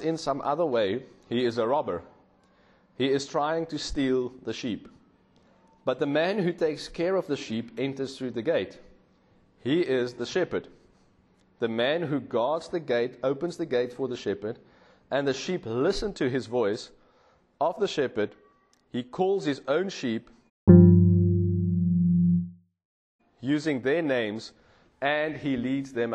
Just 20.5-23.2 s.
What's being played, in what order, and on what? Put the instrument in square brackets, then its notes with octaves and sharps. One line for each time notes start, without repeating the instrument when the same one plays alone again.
[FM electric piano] G2 F3